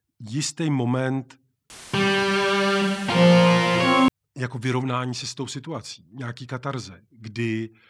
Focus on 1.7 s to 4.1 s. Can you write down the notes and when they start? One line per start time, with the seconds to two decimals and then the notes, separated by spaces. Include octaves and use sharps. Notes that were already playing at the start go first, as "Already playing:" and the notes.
1.94 G3
3.10 F3 F4 A#4
3.81 C4 C#5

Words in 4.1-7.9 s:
jako vyrovnání se s tou situací, nějaký katarze, kdy